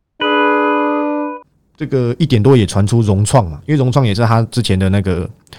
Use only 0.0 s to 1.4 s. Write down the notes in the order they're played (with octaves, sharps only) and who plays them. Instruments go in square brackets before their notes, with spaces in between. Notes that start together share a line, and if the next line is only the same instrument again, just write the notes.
[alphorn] D4 [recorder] G#4 [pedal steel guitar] B4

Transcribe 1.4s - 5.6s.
这个一点多也传出融创嘛，因为融创也是他之前的那个，